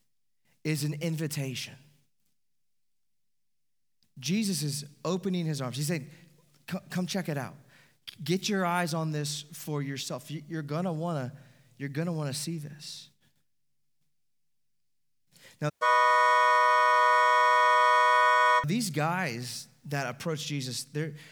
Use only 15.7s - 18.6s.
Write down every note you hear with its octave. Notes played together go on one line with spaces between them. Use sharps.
B4 D#5 C#6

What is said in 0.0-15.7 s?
is an invitation. Jesus is opening his arms. He's saying, Come check it out. Get your eyes on this for yourself. You're gonna wanna, you're gonna wanna see this. Now,